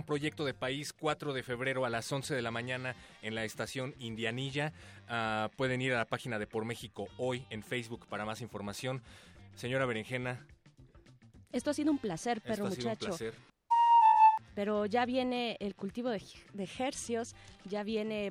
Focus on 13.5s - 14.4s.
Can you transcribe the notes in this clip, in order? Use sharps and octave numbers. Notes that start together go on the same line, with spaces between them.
A#5
A5
A5